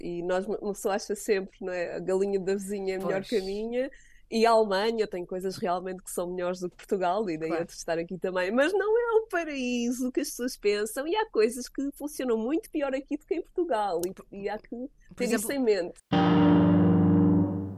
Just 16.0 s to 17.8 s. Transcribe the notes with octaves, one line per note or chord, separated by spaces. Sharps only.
G2 F3 D4 A#4 G5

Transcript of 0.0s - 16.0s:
E nós, uma pessoa acha sempre, não é? A galinha da vizinha é melhor Pois. que a minha. E a Alemanha tem coisas realmente que são melhores do que Portugal, e daí Claro. eu de estar aqui também. Mas não é o paraíso que as pessoas pensam, e há coisas que funcionam muito pior aqui do que em Portugal, e, e há que ter exemplo- isso em mente.